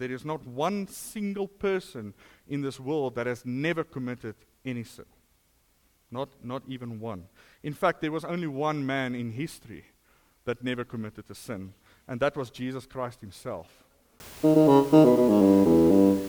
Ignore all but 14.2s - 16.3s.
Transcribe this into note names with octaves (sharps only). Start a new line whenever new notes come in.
D#3
D#3
C#3
D#3
B2
B2
G#2
G2
E2
G2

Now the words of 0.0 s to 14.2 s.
There is not one single person in this world that has never committed any sin. Not, not even one. In fact, there was only one man in history that never committed a sin, and that was Jesus Christ himself.